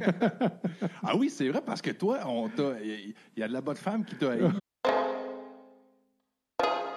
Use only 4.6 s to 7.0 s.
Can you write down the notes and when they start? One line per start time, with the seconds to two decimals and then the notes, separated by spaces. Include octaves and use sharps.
4.85 G#3 A3 C4
6.59 F3 G#4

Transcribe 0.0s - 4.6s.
ah oui, c'est vrai, parce que toi, on t'a. Il y a de la bonne femme qui t'a haï.